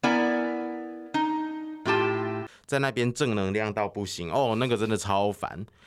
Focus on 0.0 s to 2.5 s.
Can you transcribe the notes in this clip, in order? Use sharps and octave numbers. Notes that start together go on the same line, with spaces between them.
B3 E4 A#4 D5 G#5
D#4
A2 F4 G4 A5